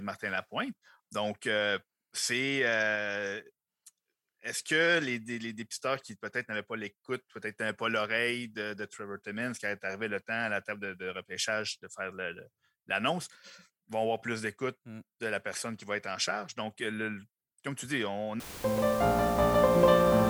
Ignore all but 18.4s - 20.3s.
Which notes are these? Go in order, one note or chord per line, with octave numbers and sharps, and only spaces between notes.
A2 C5
C5
D5
A#1 F5
D5
A#1 D5
D5
C5
F3
C5
D5
A2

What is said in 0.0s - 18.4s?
Martin Lapointe. Donc, euh, c'est. Euh, est-ce que les, dépisteurs qui peut-être n'avaient pas l'écoute, peut-être n'avaient pas l'oreille de, Trevor Timmins, qui est arrivé le temps à la table de, repêchage de faire l'annonce, vont avoir plus d'écoute mmh. de la personne qui va être en charge. Donc, le, comme tu dis, on